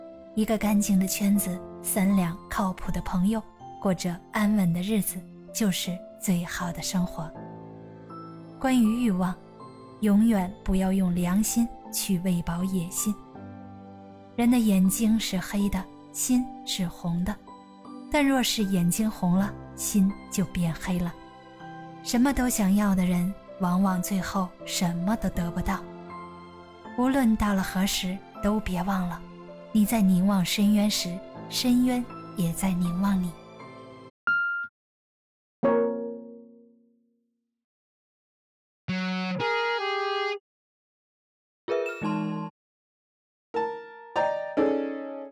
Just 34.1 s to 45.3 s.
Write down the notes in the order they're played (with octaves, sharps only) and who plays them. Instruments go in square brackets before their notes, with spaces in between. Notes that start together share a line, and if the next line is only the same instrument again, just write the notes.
[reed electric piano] F6
[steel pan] A#3 C4 A#4 C#5
[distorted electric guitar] F#3
[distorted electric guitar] G#4 [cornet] A#4
[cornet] G4
[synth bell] F4 G#4 A#4 B4 E5
F6 E7
E3 G#3 D#4 A5 C6
[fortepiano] A#4 A5
D5 D#5 G5 A#5
C#4 D#4 G#4 A4 D5